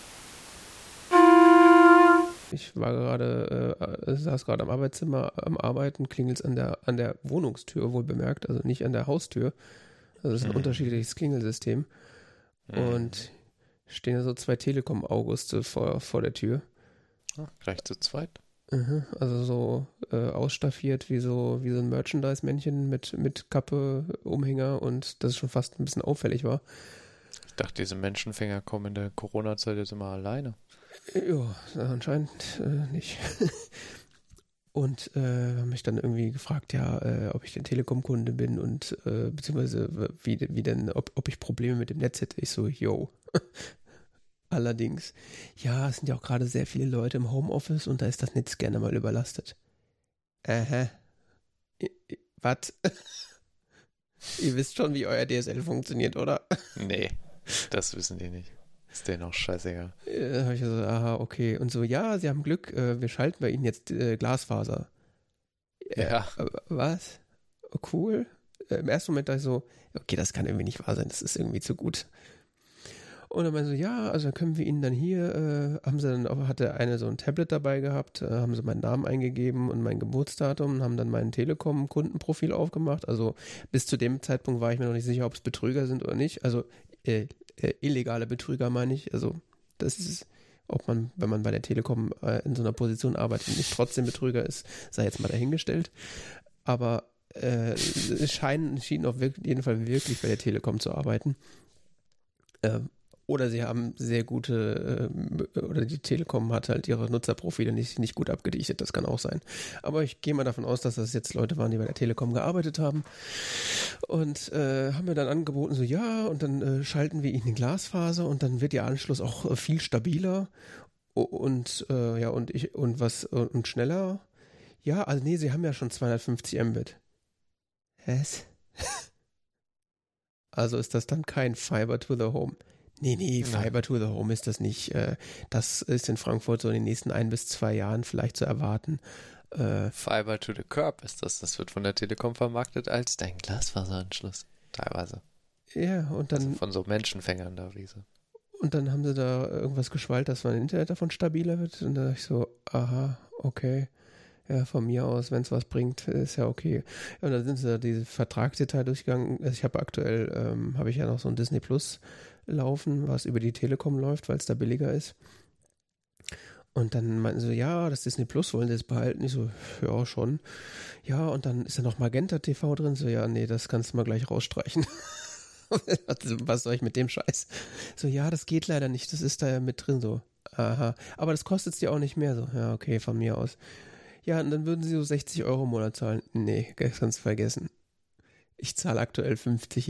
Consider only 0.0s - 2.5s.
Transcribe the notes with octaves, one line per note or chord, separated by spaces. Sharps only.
E4 F4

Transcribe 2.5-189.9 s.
ich war gerade äh, saß gerade am Arbeitszimmer am Arbeiten, klingelt es an der an der Wohnungstür wohl bemerkt, also nicht an der Haustür. Also es ist ein Mhm. unterschiedliches Klingelsystem und stehen da so zwei Telekom-Auguste vor vor der Tür. Ah, gleich zu zweit. Mhm, Also so äh, ausstaffiert wie so wie so ein Merchandise-Männchen mit mit Kappe, Umhänger und das schon fast ein bisschen auffällig war. Ich dachte, diese Menschenfänger kommen in der Corona-Zeit jetzt immer alleine. Ja, anscheinend äh, nicht. Und äh, haben mich dann irgendwie gefragt, ja, äh, ob ich denn Telekom-Kunde bin und äh, beziehungsweise wie, wie denn, ob, ob ich Probleme mit dem Netz hätte. Ich so, yo. Allerdings, ja, es sind ja auch gerade sehr viele Leute im Homeoffice und da ist das Netz gerne mal überlastet. Aha. Was? Ihr wisst schon, wie euer DSL funktioniert, oder? Nee, das wissen die nicht. Ist denen auch scheißegal. Äh, habe ich so, aha, okay. Und so, ja, Sie haben Glück, äh, wir schalten bei Ihnen jetzt äh, Glasfaser. Ja. Äh, was? Oh, cool. Im ersten Moment dachte ich so, okay, das kann irgendwie nicht wahr sein, das ist irgendwie zu gut. Und dann meinte so, ja, also können wir Ihnen dann hier, äh, haben sie dann, auch- hatte eine so ein Tablet dabei gehabt, äh, haben sie meinen Namen eingegeben und mein Geburtsdatum und haben dann mein Telekom-Kundenprofil aufgemacht. Also bis zu dem Zeitpunkt war ich mir noch nicht sicher, ob es Betrüger sind oder nicht. Also äh, äh, illegale Betrüger meine ich. Also das ist, Ob man, wenn man bei der Telekom äh, in so einer Position arbeitet, nicht trotzdem Betrüger ist, sei jetzt mal dahingestellt. Aber äh, es scheinen, schien auf jeden Fall wirklich bei der Telekom zu arbeiten. Äh, oder sie haben sehr gute, äh, oder die Telekom hat halt ihre Nutzerprofile nicht, nicht gut abgedichtet, das kann auch sein. Aber ich gehe mal davon aus, dass das jetzt Leute waren, die bei der Telekom gearbeitet haben und äh, haben mir dann angeboten, so ja, und dann äh, schalten wir ihnen Glasfaser und dann wird ihr Anschluss auch äh, viel stabiler und äh, ja, und ich, und was, und schneller. Ja, also nee, sie haben ja schon 250 Mbit. Was? also ist das dann kein Fiber to the Home. Nee, nee, Fiber to the Home ist das nicht. Äh, das ist in Frankfurt so in den nächsten ein bis zwei Jahren vielleicht zu erwarten. Äh, Fiber to the Curb ist das. Das wird von der Telekom vermarktet als dein Glasfaseranschluss. Teilweise. Ja, und dann. Also von so Menschenfängern da, wie so. Und dann haben sie da irgendwas geschwallt, dass mein Internet davon stabiler wird. Und da dachte ich so, aha, okay ja, von mir aus, wenn es was bringt, ist ja okay. und dann sind sie da diese Vertragsdetail durchgegangen. Also ich habe aktuell, ähm, habe ich ja noch so ein Disney Plus laufen, was über die Telekom läuft, weil es da billiger ist. Und dann meinten sie, ja, das Disney Plus wollen sie jetzt behalten. Ich so, ja, schon. Ja, und dann ist da noch Magenta TV drin. So, ja, nee, das kannst du mal gleich rausstreichen. was soll ich mit dem Scheiß? So, ja, das geht leider nicht. Das ist da ja mit drin. So, aha. Aber das kostet dir auch nicht mehr. So, ja, okay, von mir aus. Ja, und dann würden sie so 60 Euro im Monat zahlen. Nee, kannst vergessen. Ich zahle aktuell 50,